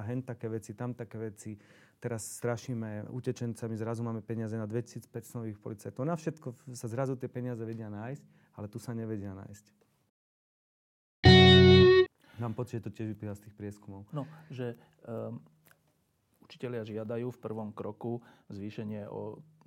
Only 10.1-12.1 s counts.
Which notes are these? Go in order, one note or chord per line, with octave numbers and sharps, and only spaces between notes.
F#2 C3 F#3 F#4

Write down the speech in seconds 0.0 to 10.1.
hen také veci, tam také veci. Teraz strašíme utečencami, zrazu máme peniaze na 2500 nových policajtov. Na všetko sa zrazu tie peniaze vedia nájsť, ale tu sa nevedia nájsť.